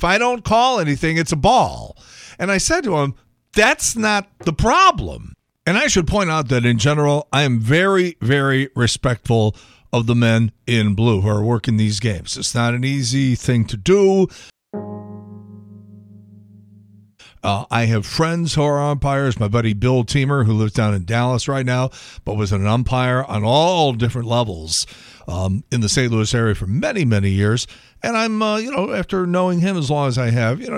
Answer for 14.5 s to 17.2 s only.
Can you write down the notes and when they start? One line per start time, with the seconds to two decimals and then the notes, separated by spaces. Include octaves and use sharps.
14.74 G#2 F#3 G#3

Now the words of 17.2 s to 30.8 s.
Uh, I have friends who are umpires. My buddy Bill Teamer, who lives down in Dallas right now, but was an umpire on all different levels um, in the St. Louis area for many, many years. And I'm, uh, you know, after knowing him as long as I have, you know,